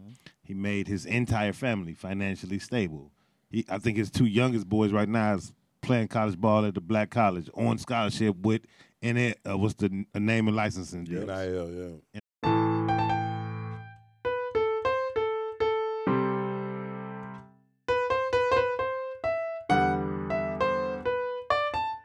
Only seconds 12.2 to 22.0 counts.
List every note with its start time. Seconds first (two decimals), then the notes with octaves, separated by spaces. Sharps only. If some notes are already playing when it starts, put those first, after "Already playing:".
12.43 A2 E3 A3 A5
12.88 G5
12.99 A5
13.09 G5
14.25 B4
14.55 A4
14.85 C5
15.16 A4
15.60 A4
16.07 C3 G3 C4
17.88 B4
18.10 C5
18.33 B4
18.52 C5
18.57 B4
18.79 C5
19.24 E5
19.69 E2 D3 G3 B3 F#5
20.30 E5
20.61 C5
21.05 B4
21.50 D5
21.74 A5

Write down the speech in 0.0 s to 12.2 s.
He made his entire family financially stable. He, I think his two youngest boys right now is playing college ball at the Black College on scholarship with and it uh, what's the n- a name and licensing deal. NIL, yeah.